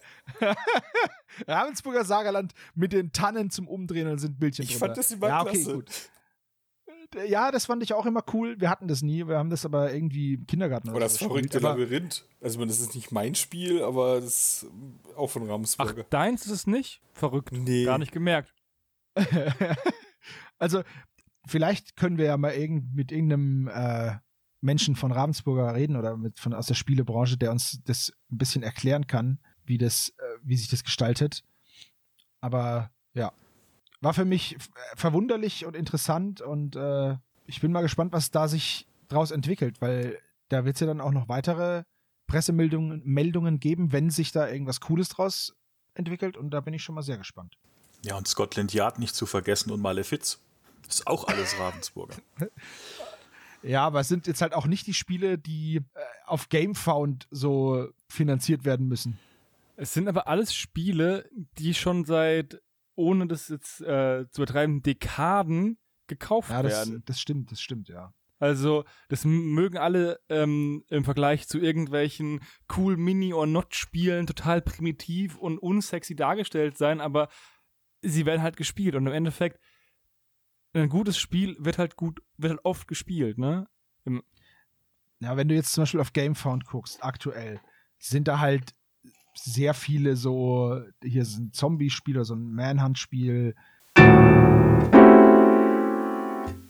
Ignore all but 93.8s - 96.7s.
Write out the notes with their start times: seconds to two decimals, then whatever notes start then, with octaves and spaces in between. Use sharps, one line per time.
93.96 D#1 A2 F#4 A6 D7 E7
94.93 A3 C4 C#4 E4 F#4 G4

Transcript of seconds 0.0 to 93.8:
Ja. Ravensburger Sagerland mit den Tannen zum Umdrehen und sind Bildchen Ich drunter. fand das immer ja, okay, klasse. gut. Ja, das fand ich auch immer cool. Wir hatten das nie. Wir haben das aber irgendwie im Kindergarten Oder das so verrückte Labyrinth. Also, das ist nicht mein Spiel, aber das ist auch von Ach, Ravensburger. deins ist es nicht? Verrückt. Nee. Gar nicht gemerkt. Also, vielleicht können wir ja mal irgend, mit irgendeinem äh, Menschen von Ravensburger reden oder mit von aus der Spielebranche, der uns das ein bisschen erklären kann, wie das, äh, wie sich das gestaltet. Aber ja, war für mich f- verwunderlich und interessant und äh, ich bin mal gespannt, was da sich draus entwickelt, weil da wird es ja dann auch noch weitere Pressemeldungen Meldungen geben, wenn sich da irgendwas Cooles draus entwickelt und da bin ich schon mal sehr gespannt. Ja, und Scotland Yard nicht zu vergessen und Malefiz. Ist auch alles Ravensburger. Ja, aber es sind jetzt halt auch nicht die Spiele, die äh, auf GameFound so finanziert werden müssen. Es sind aber alles Spiele, die schon seit, ohne das jetzt äh, zu übertreiben, Dekaden gekauft Ja, das, werden. das stimmt, das stimmt, ja. Also, das mögen alle ähm, im Vergleich zu irgendwelchen cool Mini- or Not-Spielen total primitiv und unsexy dargestellt sein, aber sie werden halt gespielt und im Endeffekt ein gutes Spiel wird halt gut, wird halt oft gespielt, ne? Im, Ja, wenn du jetzt zum Beispiel auf GameFound guckst, aktuell, sind da halt sehr viele so, hier ist ein Zombie-Spiel oder so ein Manhunt-Spiel,